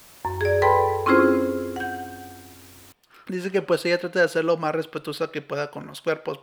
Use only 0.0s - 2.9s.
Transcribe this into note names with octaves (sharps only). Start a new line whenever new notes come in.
F#2
G#4 D5
A4 B4 G5 A5 B5 C6
C4 C#4 E4 F4 G#4 C5
F#5 G6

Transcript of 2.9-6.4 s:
Dice que pues ella trata de ser lo más respetuosa que pueda con los cuerpos,